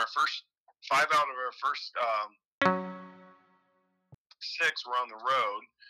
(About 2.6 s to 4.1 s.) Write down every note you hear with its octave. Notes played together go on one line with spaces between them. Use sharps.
F#3 C#4